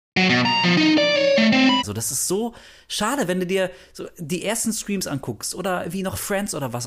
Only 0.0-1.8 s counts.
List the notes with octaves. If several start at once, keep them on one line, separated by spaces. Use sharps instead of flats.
F#3
B2
A#5
F3
D#4
D5
C#5
A3
C4
B5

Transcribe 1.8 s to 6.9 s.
So, das ist so schade, wenn du dir so die ersten Streams anguckst oder wie noch Friends oder was.